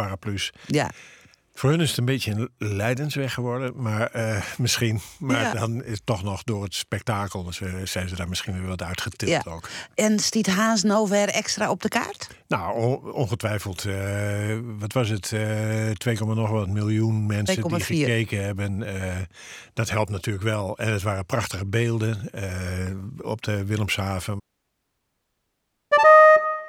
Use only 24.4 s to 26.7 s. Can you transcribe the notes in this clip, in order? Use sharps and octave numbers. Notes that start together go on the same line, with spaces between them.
D5
A5
D#5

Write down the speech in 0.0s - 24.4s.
paraplu's. Ja. Voor hun is het een beetje een lijdensweg geworden, maar uh, misschien. Maar ja. dan is het toch nog door het spektakel dus, uh, zijn ze daar misschien weer wat uitgetild ja. ook. En stiet Haas nou weer extra op de kaart? Nou, ongetwijfeld. Uh, wat was het? 2, nog wat miljoen mensen die gekeken hebben. dat helpt natuurlijk wel. En het waren prachtige beelden op de Willemshaven,